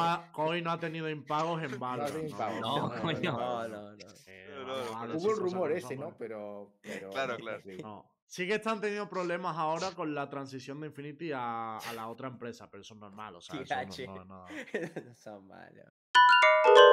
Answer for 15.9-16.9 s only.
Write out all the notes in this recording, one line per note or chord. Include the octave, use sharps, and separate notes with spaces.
B5 F#6 A6 G7
F6 F#6 F7
D#5 D6 C7 C#7
G#4 A#4 B4 A5
B4 D5 C6 G6 F#7